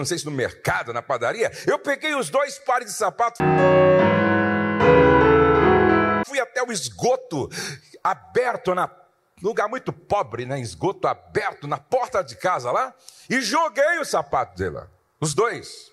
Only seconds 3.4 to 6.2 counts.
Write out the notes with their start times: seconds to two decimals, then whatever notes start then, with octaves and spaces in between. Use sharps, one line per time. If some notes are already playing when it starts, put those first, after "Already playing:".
Already playing: F#2 D#3 F#3
3.58 C#5
3.99 G#2 E3
4.80 D#2 C#3 E3 B4
5.21 A4
5.55 G#4
5.62 G#2 E3 F#4
5.89 E4